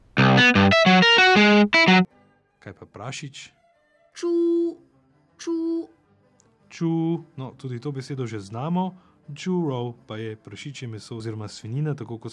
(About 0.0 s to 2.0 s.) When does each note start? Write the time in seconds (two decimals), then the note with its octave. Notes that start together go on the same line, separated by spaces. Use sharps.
0.18 C2
0.37 B3
0.55 G2
0.72 E5
0.86 F#3
1.02 A#4
1.18 F#4
1.36 G#3
1.74 E4
1.88 F#3